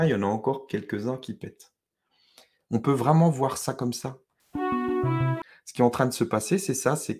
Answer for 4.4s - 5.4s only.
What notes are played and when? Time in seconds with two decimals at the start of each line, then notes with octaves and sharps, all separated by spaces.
4.55 D4 F#4
4.72 B3
4.88 D4
5.03 C3 E4
5.20 C3